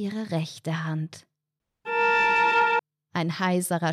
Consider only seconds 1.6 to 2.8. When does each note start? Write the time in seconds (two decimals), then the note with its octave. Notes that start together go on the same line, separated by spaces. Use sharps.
1.90 A#4 A5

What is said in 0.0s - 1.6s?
ihre rechte Hand.